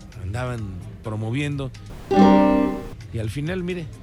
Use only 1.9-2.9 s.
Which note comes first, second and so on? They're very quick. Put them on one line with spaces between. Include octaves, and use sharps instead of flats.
G4 D4 G3 C4 A#4